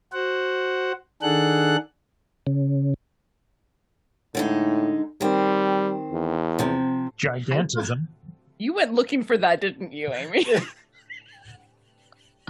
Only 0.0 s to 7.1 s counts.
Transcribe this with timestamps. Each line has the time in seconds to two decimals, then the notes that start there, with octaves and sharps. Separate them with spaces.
0.13 F#4 C5 F#5
1.22 D#3 D4 G#4 A4 F#5 F#6
2.47 C#3
4.35 A2 D3 G#3 D#4
5.21 D#3 G3 C4
6.12 E2
6.59 C3 F3 C4